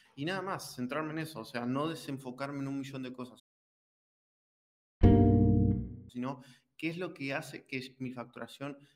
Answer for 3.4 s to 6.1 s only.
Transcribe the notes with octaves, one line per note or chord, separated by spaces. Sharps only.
B1 G2 G3 A#3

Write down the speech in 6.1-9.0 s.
sino qué es lo que hace que mi facturación